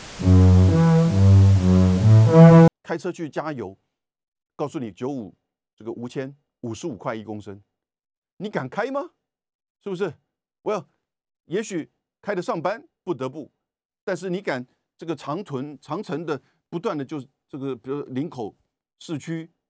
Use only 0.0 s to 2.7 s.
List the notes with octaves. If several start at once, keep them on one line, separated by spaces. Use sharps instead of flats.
F#2
E3
G2
F#2
A2
E3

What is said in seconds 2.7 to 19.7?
开车去加油，告诉你九五这个无铅五十五块一公升，你敢开吗？是不是？我要也许开着上班不得不，但是你敢这个长屯长城的不断的就是这个比如林口市区，